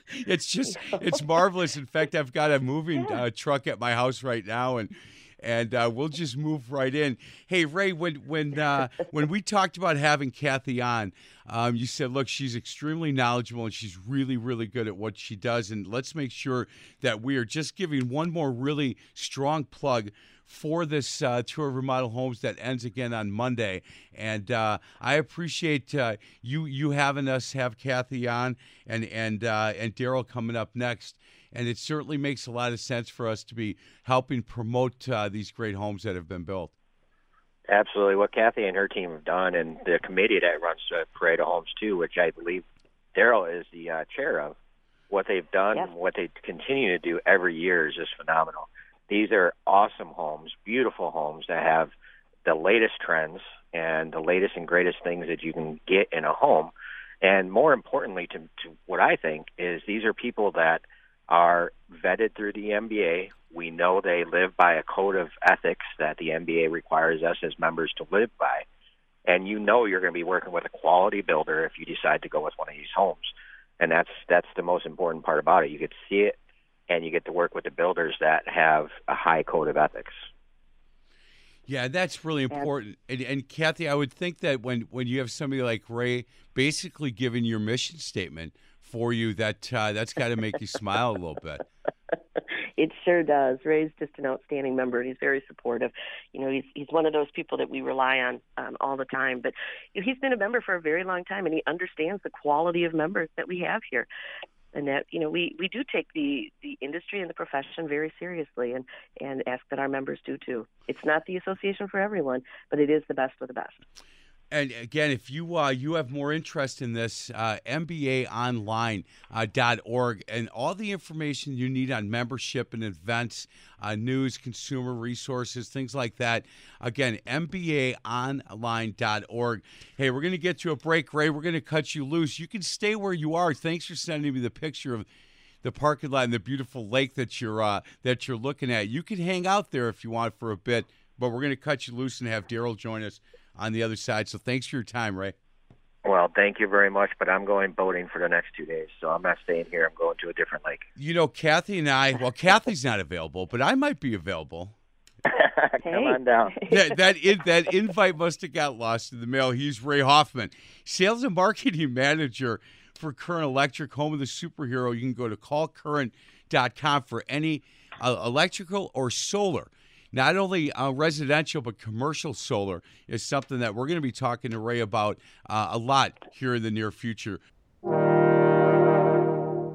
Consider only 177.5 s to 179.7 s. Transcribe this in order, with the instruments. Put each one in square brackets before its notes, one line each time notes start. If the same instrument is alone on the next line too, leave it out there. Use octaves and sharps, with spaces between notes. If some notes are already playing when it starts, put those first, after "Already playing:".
[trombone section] A#2 D#3 G3 F4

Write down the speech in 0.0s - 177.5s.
it's just it's marvelous. In fact, I've got a moving uh, truck at my house right now, and and uh, we'll just move right in. Hey, Ray, when when uh, when we talked about having Kathy on, um, you said, look, she's extremely knowledgeable and she's really really good at what she does, and let's make sure that we are just giving one more really strong plug for this uh, tour of remodel homes that ends again on Monday. And uh, I appreciate uh, you you having us have Kathy on and and uh, and Daryl coming up next. And it certainly makes a lot of sense for us to be helping promote uh, these great homes that have been built. Absolutely. What Kathy and her team have done, and the committee that runs uh, Parade of Homes too, which I believe Daryl is the uh, chair of, what they've done, Yeah. and what they continue to do every year is just phenomenal. These are awesome homes, beautiful homes that have the latest trends and the latest and greatest things that you can get in a home. And more importantly, to, to what I think is these are people that are vetted through the MBA. We know they live by a code of ethics that the MBA requires us as members to live by. And you know you're going to be working with a quality builder if you decide to go with one of these homes. And that's that's the most important part about it. You to see it and you get to work with the builders that have a high code of ethics. Yeah, that's really important. And, and, Kathy, I would think that when, when you have somebody like Ray basically giving your mission statement for you, that uh, that's got to make you smile a little bit. It sure does. Ray's just an outstanding member, and he's very supportive. You know, he's he's one of those people that we rely on um, all the time. But you know, he's been a member for a very long time, and he understands the quality of members that we have here and that you know we we do take the the industry and the profession very seriously and and ask that our members do too. It's not the association for everyone but it is the best of the best and again, if you uh, you have more interest in this, uh, MBAOnline.org uh, and all the information you need on membership and events, uh, news, consumer resources, things like that. Again, MBAOnline.org. Hey, we're going to get you a break, Ray. We're going to cut you loose. You can stay where you are. Thanks for sending me the picture of the parking lot and the beautiful lake that you're uh, that you're looking at. You can hang out there if you want for a bit, but we're going to cut you loose and have Daryl join us on the other side. So thanks for your time, Ray. Well, thank you very much, but I'm going boating for the next two days, so I'm not staying here. I'm going to a different lake. You know, Kathy and I. Well, Kathy's not available, but I might be available. Come on down. that that, in, that invite must have got lost in the mail. He's Ray Hoffman, sales and marketing manager for Current Electric, home of the superhero. You can go to callcurrent.com for any uh, electrical or solar not only uh, residential but commercial solar is something that we're going to be talking to Ray about uh, a lot here in the near future.